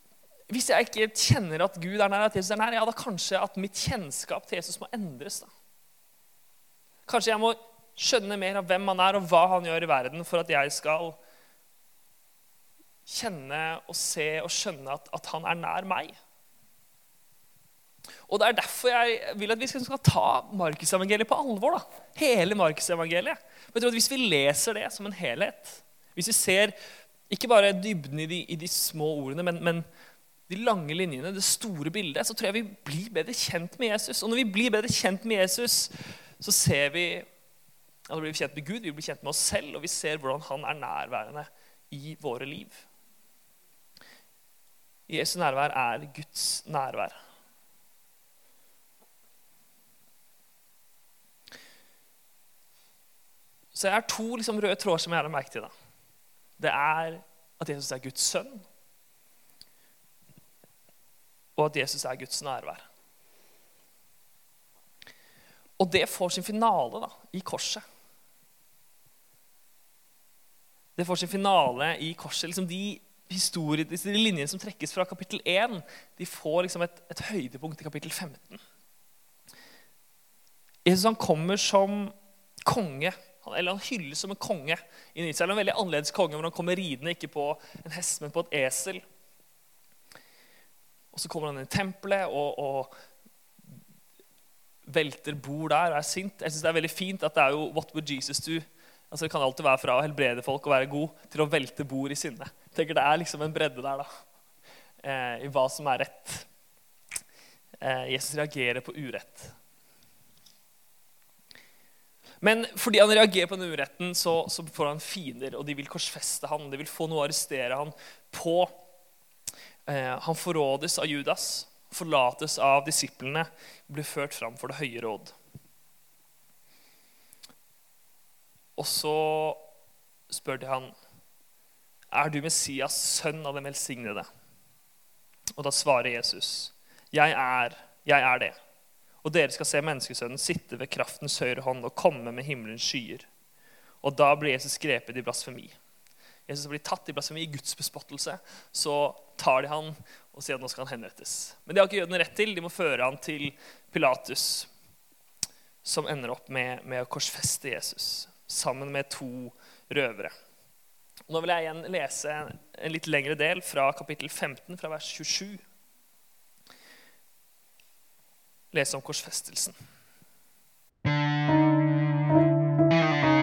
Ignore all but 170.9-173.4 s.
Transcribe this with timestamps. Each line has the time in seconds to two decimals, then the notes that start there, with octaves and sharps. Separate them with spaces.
171.06 D3
171.48 D#4
172.29 D#4
172.35 E4
172.78 E4
172.91 E3
173.01 D#3
173.11 D3
173.22 C#3 D#4